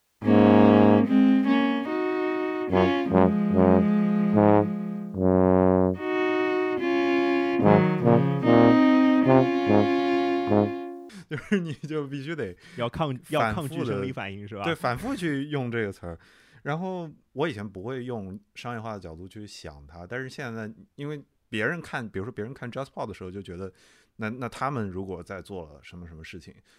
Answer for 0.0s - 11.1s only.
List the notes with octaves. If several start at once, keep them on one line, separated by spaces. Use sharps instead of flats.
G#2 A#3 C#4
G#3 C4
A#3 C#4
D#4 F#4
F#2 C#4 F4
F#2 F3 G#3
F#2
G#2
F#2
D#4 F#4
C#4 F4
G#2 D#3 F#3
A#2 C#3 F3
A#2 C4 D#4
C3 C#4 F4
G#2
G#2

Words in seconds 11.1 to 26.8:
就是你就必须得要抗要抗拒生理反应是吧？对反复去用这个词儿。然后我以前不会用商业化的角度去想它，但是现在因为 别人看，比如说别人看 JustPod 的时候，就觉得 那那他们如果在做了什么什么事情，